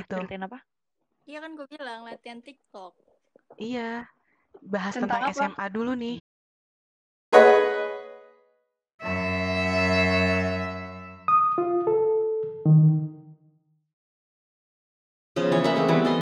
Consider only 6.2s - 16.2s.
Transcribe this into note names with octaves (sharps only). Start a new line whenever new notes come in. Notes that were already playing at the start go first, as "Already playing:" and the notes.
G#4 B4 C#5 D#5 F#5 B5
F#2 E5
D#6
F4
A4
D#3
C#3 F3 B3 C5
E3 G#4 C#5
A#3 E5 F#5
G#3 A3 C4
E3 G3 A3 B3
A4 D#5 C6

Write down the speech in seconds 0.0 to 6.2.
gitu. Ceritain apa? Iya kan gue bilang latihan TikTok. Iya. Bahas Tentang tentang, apa? SMA dulu nih.